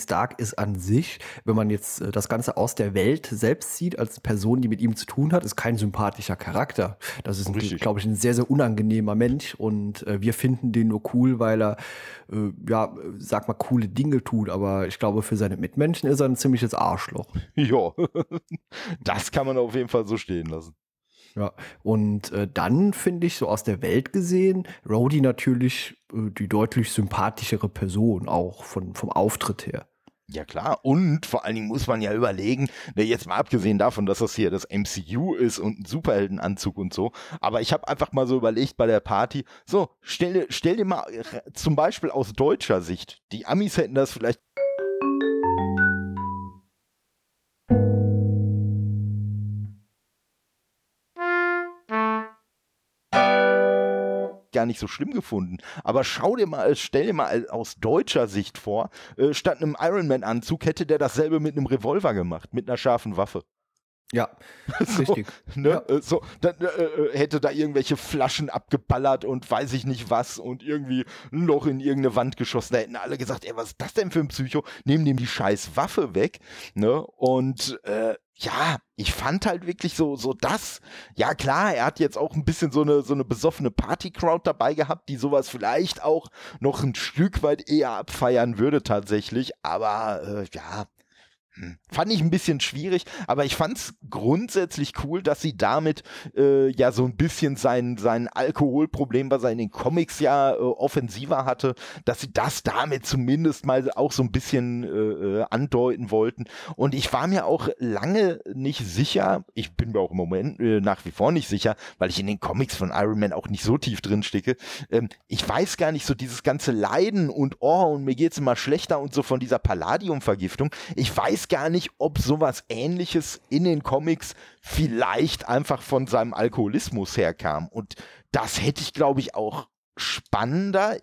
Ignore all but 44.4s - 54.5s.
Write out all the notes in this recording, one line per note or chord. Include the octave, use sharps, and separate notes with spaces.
C#5
G4
C#4
A4
F#2
G3
F#6
B5
G#2 A#3 B3
F4
A3
G3 B3 E4 D5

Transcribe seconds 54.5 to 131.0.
gar nicht so schlimm gefunden, aber schau dir mal, stell dir mal aus deutscher Sicht vor, äh, statt einem Ironman-Anzug hätte der dasselbe mit einem Revolver gemacht, mit einer scharfen Waffe. Ja, so, richtig. Ne? Ja. Äh, so, dann äh, äh, hätte da irgendwelche Flaschen abgeballert und weiß ich nicht was und irgendwie ein Loch in irgendeine Wand geschossen. Da hätten alle gesagt, ey, was ist das denn für ein Psycho? Nehmen dem die scheiß Waffe weg. Ne? Und äh, ja, ich fand halt wirklich so, so das. Ja, klar, er hat jetzt auch ein bisschen so eine, so eine besoffene Party-Crowd dabei gehabt, die sowas vielleicht auch noch ein Stück weit eher abfeiern würde tatsächlich. Aber äh, ja. Fand ich ein bisschen schwierig, aber ich fand's grundsätzlich cool, dass sie damit äh, ja so ein bisschen sein, sein Alkoholproblem, was er in den Comics ja äh, offensiver hatte, dass sie das damit zumindest mal auch so ein bisschen äh, äh, andeuten wollten. Und ich war mir auch lange nicht sicher, ich bin mir auch im Moment äh, nach wie vor nicht sicher, weil ich in den Comics von Iron Man auch nicht so tief drin stecke. Ähm, ich weiß gar nicht so dieses ganze Leiden und oh, und mir geht's immer schlechter und so von dieser Palladium-Vergiftung. Ich weiß weiß gar nicht, ob sowas ähnliches in den Comics vielleicht einfach von seinem Alkoholismus herkam. Und das hätte ich, glaube ich, auch spannender,